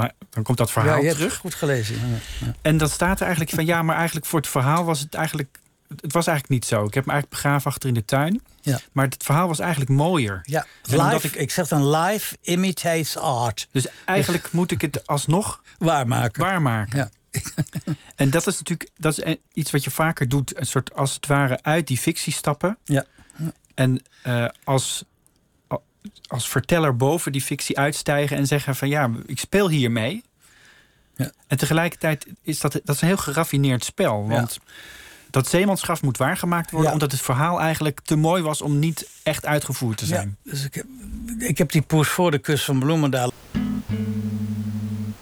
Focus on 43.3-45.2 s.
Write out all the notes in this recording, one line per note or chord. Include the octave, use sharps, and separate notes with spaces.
A1 G#3 B3
G#2 G#3 A3